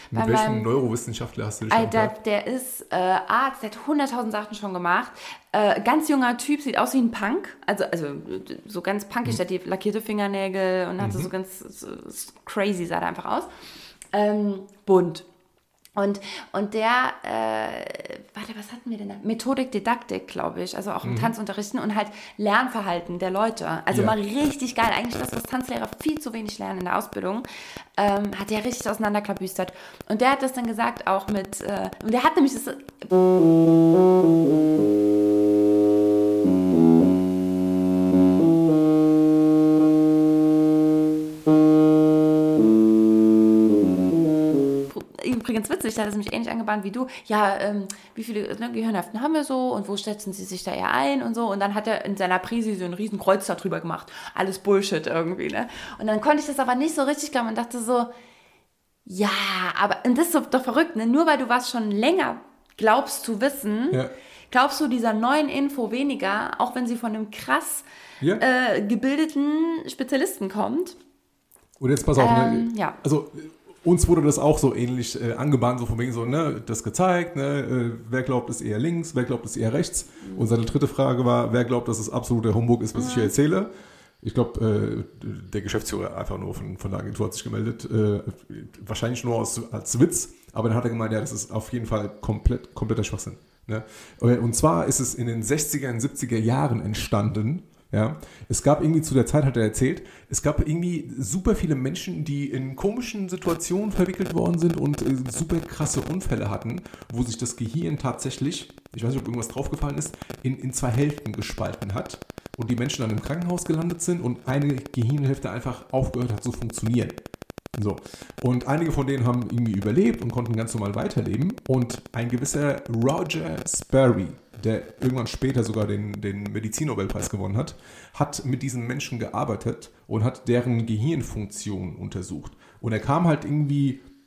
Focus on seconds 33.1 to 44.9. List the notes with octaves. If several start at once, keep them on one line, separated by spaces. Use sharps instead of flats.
F#3
E3
E3
F#3
E3
C#3
D#3
G#2
F#2
E2
F#2
F#2
E3
D#3
D#3
D#3
A2
G#2
F#2
F#2
E3
D#3
C#3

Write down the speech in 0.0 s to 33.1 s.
Mit welchem meinem- Neurowissenschaftler hast du dich Alter, der ist äh, Arzt, der hat 100.000 Sachen schon gemacht. Äh, ganz junger Typ, sieht aus wie ein Punk. Also, also so ganz punkig, der hat die lackierte Fingernägel und hatte so ganz so, crazy sah der einfach aus. Ähm, bunt. Und, und der, äh, warte, was hatten wir denn da? Methodik, Didaktik, glaube ich. Also auch im Tanzunterrichten und halt Lernverhalten der Leute. Also Ja. mal richtig geil. Eigentlich das, was Tanzlehrer viel zu wenig lernen in der Ausbildung, ähm, hat der richtig auseinanderklabüstert. Und der hat das dann gesagt auch mit, äh, und der hat nämlich, das ist